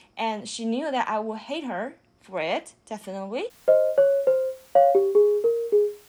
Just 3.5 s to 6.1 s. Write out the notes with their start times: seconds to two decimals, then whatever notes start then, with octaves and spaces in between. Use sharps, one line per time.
3.68 C5 D#5
3.98 C#5
4.27 C5
4.75 C#5 F5
4.95 G4
5.15 G#4
5.44 A#4
5.72 G#4